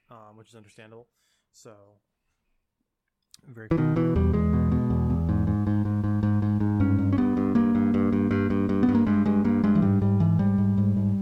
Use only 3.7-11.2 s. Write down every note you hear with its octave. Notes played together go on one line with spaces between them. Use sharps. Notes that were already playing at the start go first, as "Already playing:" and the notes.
E3
B2 D#3
B2 E3
E2 G3
E2 G#3
B2
B2
E2
E2
G#2
G#2
G#2
G#2
G#2
G#2
G#2
G#2
G2 C#4
G2
C#4
G2 B3
G2
G2 A#3
G2
G2
G2
G2
G2
G2
B3
G2
A#3
G2 G#3
G2 G#3
G2 A#3
G2 G#3
E3
G#2 G3
G#2 G3
G#2 E3
G#2 G3
G#2
G#2
G#2